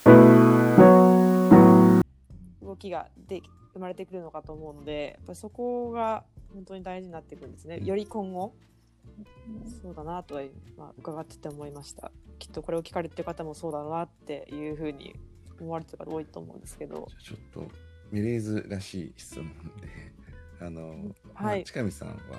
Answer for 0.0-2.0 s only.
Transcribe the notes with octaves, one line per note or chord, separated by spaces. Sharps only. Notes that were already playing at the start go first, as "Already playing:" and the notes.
B2 A3 E4 B4
F#3 B3 F#4 C#5
A2 F#3 B3 F#4